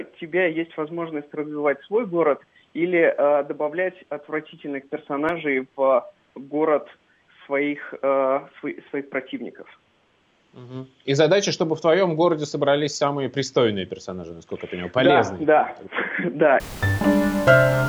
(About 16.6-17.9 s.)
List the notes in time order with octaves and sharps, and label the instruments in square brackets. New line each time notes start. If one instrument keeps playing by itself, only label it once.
[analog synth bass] G2 [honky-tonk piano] A6
[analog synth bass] G3 [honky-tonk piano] G#3 D4
[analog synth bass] C3 [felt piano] C5 E5 F6